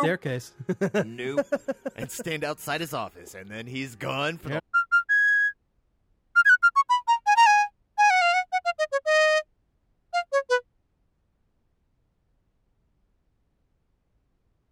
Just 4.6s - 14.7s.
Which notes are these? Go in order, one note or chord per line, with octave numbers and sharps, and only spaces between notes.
F6
F6
G#6
F6
G#6
F#6
F6
C#6
B5
A#5
G#5
A#5
G#5
G#5
F#5
F5
F#5
F#5
F5
D#5
C#5
D#5
F5
C#5
B4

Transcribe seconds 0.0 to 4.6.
staircase. Nope. and stand outside his office, and then he's gone for Yeah.